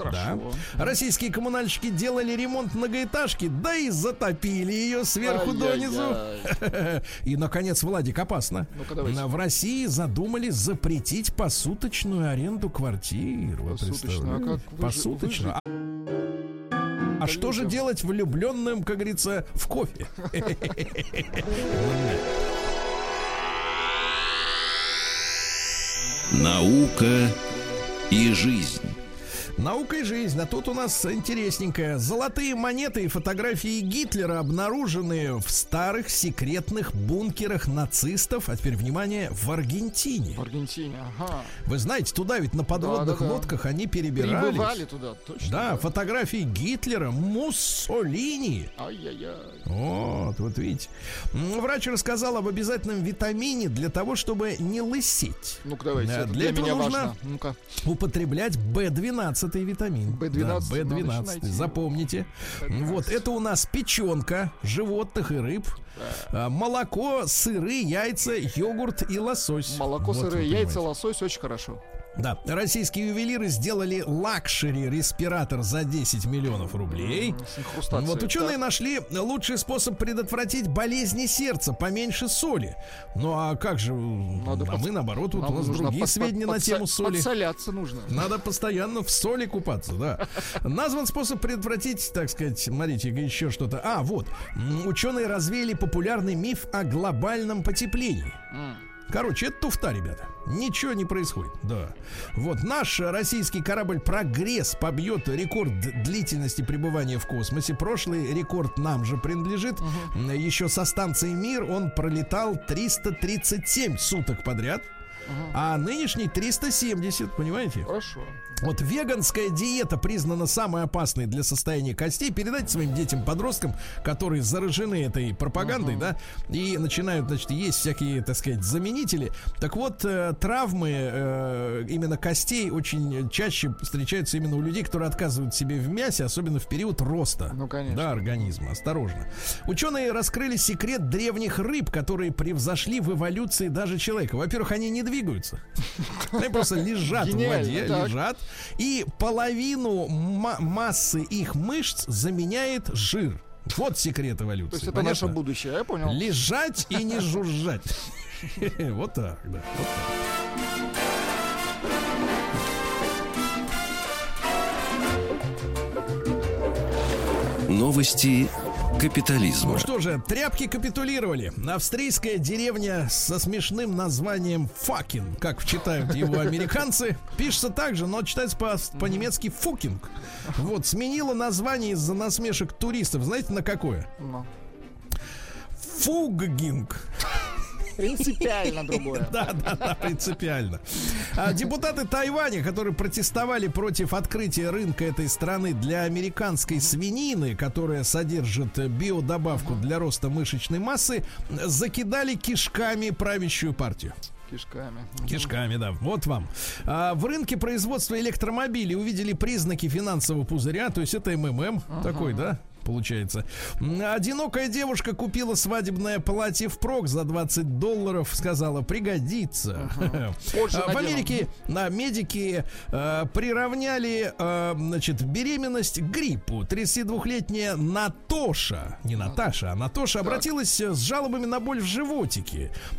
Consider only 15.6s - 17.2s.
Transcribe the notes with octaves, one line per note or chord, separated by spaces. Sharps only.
D#3
D#3 E4 G4 C#5
E3 C4 F#5 D6 G#6
F#2 D#3 F3